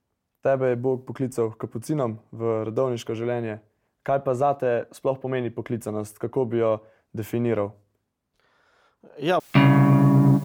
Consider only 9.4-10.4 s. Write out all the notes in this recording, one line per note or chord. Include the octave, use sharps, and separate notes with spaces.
C2 C#3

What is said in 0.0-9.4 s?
Tebe je Bog poklical kapucinom v redovniško življenje. Kaj pa za te sploh pomeni poklicanost, kako bi jo definiral? Ja,